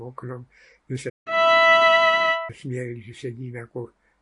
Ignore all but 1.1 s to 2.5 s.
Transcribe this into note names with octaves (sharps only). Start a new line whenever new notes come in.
E5 B5